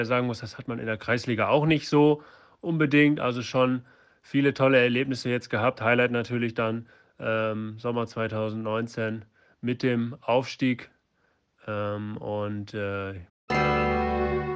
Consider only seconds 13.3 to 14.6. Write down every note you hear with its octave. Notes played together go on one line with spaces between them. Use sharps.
D2 G3 B3 E6 C7
F#4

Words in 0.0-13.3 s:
ja sagen muss, das hat man in der Kreisliga auch nicht so unbedingt. Also schon viele tolle Erlebnisse jetzt gehabt. Highlight natürlich dann ähm, Sommer 2019 mit dem Aufstieg. Ähm, und äh,